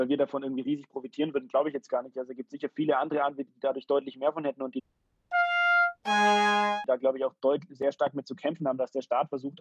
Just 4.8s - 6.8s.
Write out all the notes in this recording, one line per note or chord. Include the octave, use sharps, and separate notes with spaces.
F5
G#3 G#5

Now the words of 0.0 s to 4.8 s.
weil wir davon irgendwie riesig profitieren würden, glaube ich jetzt gar nicht. Also es gibt sicher viele andere Anbieter, die dadurch deutlich mehr von hätten und die